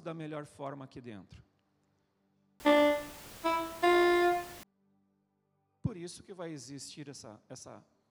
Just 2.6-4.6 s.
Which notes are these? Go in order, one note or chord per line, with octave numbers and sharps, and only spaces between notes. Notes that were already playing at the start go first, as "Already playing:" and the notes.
D4
E4
F4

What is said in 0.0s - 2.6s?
da melhor forma aqui dentro.